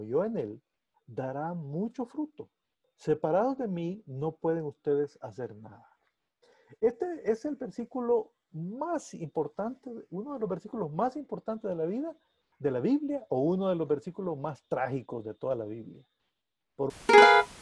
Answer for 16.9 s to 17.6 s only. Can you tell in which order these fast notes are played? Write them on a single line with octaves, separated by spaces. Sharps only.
A#4 G#4 B4 F5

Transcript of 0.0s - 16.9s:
yo en él, dará mucho fruto. Separados de mí, no pueden ustedes hacer nada. Este es el versículo más importante, uno de los versículos más importantes de la vida de la Biblia o uno de los versículos más trágicos de toda la Biblia. Por